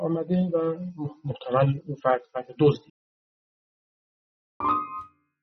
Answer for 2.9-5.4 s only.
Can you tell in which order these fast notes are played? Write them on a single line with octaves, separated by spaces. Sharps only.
D6 C6 D#6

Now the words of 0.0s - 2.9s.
آمده و محتمل اون فرد فرد دزدی